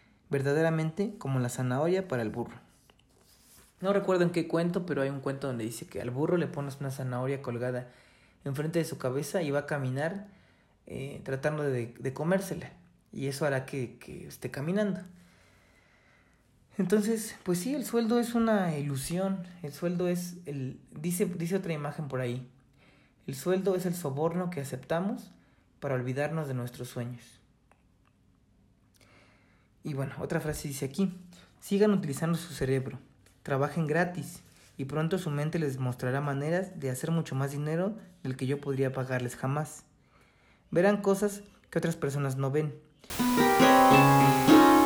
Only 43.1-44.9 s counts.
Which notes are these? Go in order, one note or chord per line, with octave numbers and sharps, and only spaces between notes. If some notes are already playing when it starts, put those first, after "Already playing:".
B3
G4 A#4
C4 B4 C#5 D#5
C#3 G#4 A5
C3
C#4 D#4 F4 A4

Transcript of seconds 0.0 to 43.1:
verdaderamente como la zanahoria para el burro. No recuerdo en qué cuento, pero hay un cuento donde dice que al burro le pones una zanahoria colgada enfrente de su cabeza y va a caminar eh, tratando de, comérsela. Y eso hará que, esté caminando. Entonces, pues sí, el sueldo es una ilusión. El sueldo es el. Dice, dice otra imagen por ahí. El sueldo es el soborno que aceptamos para olvidarnos de nuestros sueños. Y bueno, otra frase dice aquí. Sigan utilizando su cerebro. Trabajen gratis. Y pronto su mente les mostrará maneras de hacer mucho más dinero del que yo podría pagarles jamás. Verán cosas que otras personas no ven.